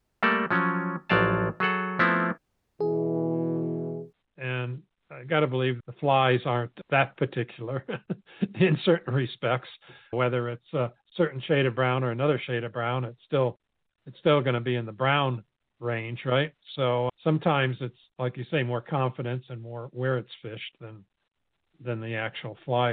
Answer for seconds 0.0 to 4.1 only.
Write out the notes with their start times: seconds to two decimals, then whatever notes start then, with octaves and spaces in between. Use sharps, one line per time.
0.23 G3 A3 A#3 A4 D5
0.50 F3 F#3 C#4
1.10 A1 F3 F#3 D5 F5 A5
1.60 F#3 G#4 A4 F#5
1.99 F3 A3 B3 C4 E4
2.80 B2 E3 G#4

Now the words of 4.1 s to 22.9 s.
And I got to believe the flies aren't that particular in certain respects. Whether it's a certain shade of brown or another shade of brown, it's still it's still going to be in the brown range, right? So sometimes it's like you say, more confidence and more where it's fished than than the actual fly.